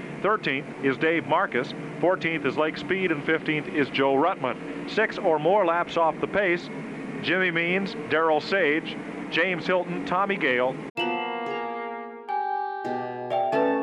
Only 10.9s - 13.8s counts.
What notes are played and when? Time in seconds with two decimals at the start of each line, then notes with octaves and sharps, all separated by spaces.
10.97 F3 F#3 A#3 B3 E7 F#7
11.46 G#4 A#5
12.29 G4 G#5
12.84 B2 G#3
13.30 A#4 D5 E5 G5
13.52 A3 C#4 A4 B4 A5